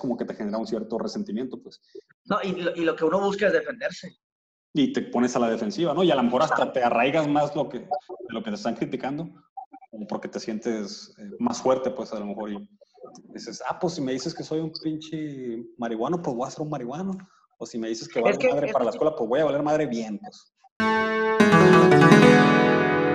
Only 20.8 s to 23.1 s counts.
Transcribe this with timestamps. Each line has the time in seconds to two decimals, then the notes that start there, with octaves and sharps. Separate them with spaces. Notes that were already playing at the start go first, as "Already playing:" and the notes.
Already playing: A3
21.40 G#3
21.52 E3
21.60 F#3
21.73 E3
21.81 F#3
21.91 D3
22.01 E3
22.11 G#3
22.22 B3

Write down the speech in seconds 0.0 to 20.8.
como que te genera un cierto resentimiento, pues. No, y lo, y lo que uno busca es defenderse. Y te pones a la defensiva, ¿no? Y a lo mejor hasta te arraigas más lo que, de lo que te están criticando porque te sientes eh, más fuerte, pues a lo mejor. Y dices, ah, pues si me dices que soy un pinche marihuano, pues voy a ser un marihuano. O si me dices que voy a valer madre para la escuela, pues voy a valer madre bien, pues.